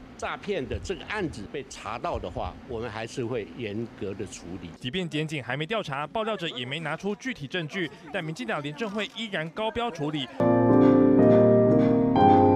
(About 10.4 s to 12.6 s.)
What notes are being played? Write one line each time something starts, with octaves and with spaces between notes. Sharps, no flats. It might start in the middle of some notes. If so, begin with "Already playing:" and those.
Already playing: A#2 F3 C4 D5
D3 G3 C4
A#2 G3 A#3 D#5
C3 D#3 A#3
G2 F3 G#3 C4 G5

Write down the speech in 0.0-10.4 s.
诈骗的这个案子被查到的话，我们还是会严格的处理。即便检警还没调查，爆料者也没拿出具体证据，但民进党廉政会依然高标处理。